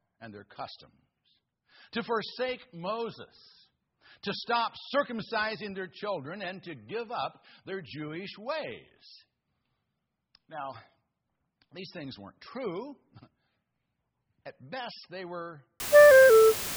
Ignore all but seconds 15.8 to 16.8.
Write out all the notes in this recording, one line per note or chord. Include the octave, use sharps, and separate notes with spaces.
D5
C5
A4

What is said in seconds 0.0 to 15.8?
and their customs, to forsake Moses, to stop circumcising their children, and to give up their Jewish ways. Now, these things weren't true. At best, they were